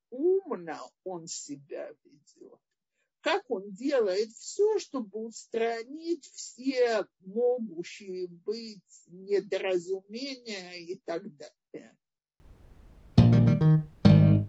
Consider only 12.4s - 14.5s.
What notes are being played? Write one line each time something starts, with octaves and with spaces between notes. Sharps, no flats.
A#1 A#2 F3 G#3
D#3 G3
D#3 G3
D#3
G#1 G#2 D#3 G3